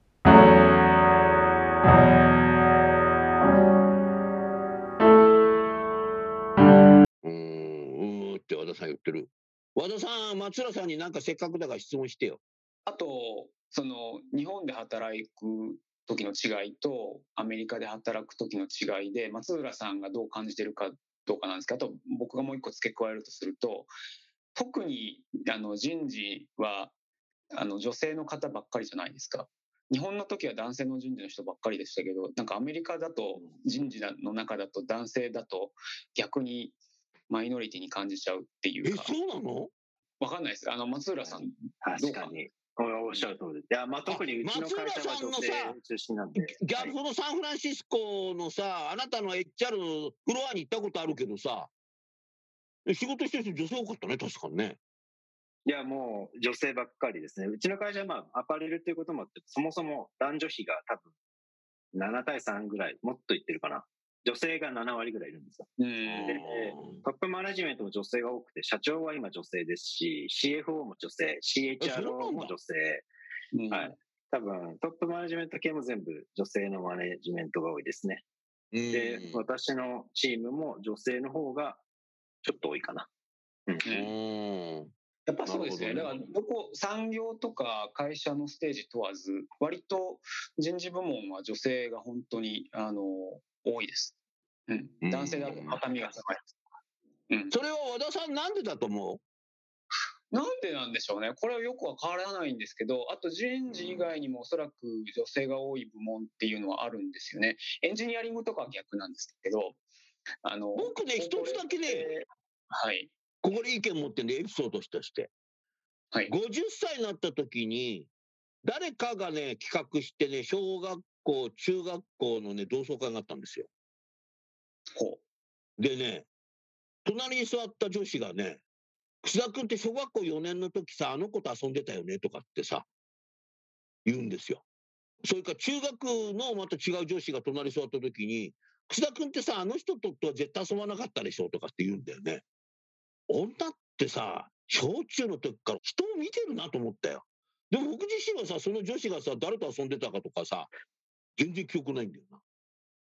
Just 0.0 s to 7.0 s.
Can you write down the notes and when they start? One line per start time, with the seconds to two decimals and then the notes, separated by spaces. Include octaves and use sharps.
0.25 E2 C#3 F#3 A3
1.84 E2 B2 F#3
3.41 G3 C#4 F#4
5.00 A3 E4 A4 E5
6.57 G2 D3 G3